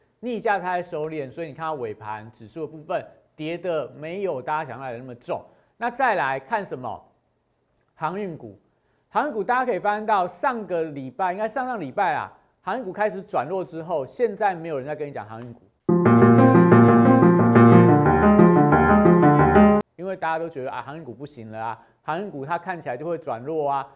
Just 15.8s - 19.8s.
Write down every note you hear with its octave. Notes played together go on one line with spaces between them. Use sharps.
F3
A#2
A#2
C4
F3
A#2
A#2
C4
F3
A#2
A#2
F3
D3
D#2
G#3
F3
D3
D#2
G#3
F3
D3
D#2
G#3